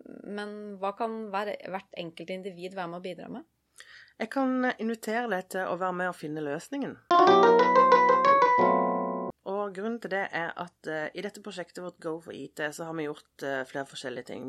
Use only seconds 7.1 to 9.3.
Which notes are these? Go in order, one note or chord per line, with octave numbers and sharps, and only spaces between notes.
F4
F#4
B2 F#3 B3 E4 G4
A#4
B4
C5
B4
C5
C#5
B4
B2 F#3 A3 C4 F4